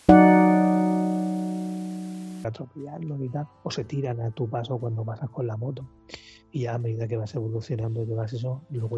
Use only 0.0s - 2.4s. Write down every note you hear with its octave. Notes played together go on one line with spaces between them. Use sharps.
F#3 D#4 D5 F#5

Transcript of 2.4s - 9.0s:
atropellarlos y tal, o se tiran a tu paso cuando pasas con la moto. Y a medida que vas evolucionando y que vas eso, luego